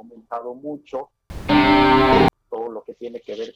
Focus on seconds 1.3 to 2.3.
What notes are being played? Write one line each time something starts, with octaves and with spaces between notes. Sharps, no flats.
C3 D4
E2 A#4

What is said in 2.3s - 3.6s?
todo lo que tiene que ver